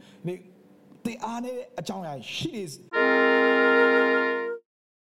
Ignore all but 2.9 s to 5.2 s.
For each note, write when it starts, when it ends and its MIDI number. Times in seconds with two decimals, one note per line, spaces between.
2.95 4.53 56
2.95 4.53 60
2.95 4.53 65
2.95 4.53 70